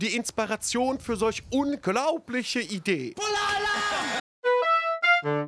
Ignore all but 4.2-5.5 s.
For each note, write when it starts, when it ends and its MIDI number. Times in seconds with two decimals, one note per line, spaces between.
4.44 4.59 71
4.62 4.92 76
5.03 5.17 77
5.25 5.41 50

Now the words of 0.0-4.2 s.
die Inspiration für solch unglaubliche Idee?